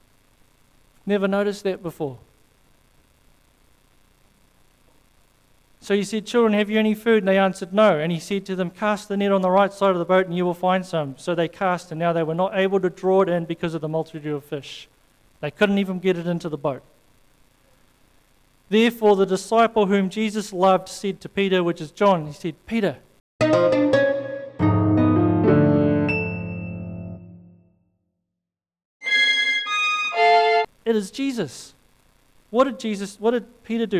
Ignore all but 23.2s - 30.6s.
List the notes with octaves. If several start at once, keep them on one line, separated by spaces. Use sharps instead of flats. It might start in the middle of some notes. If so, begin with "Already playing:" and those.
D#4
F3
D4
C#4
F1 G#2 D#4
B3 D#5
F3
D3 A3
E7
G#6 C7
D#6
A4 F5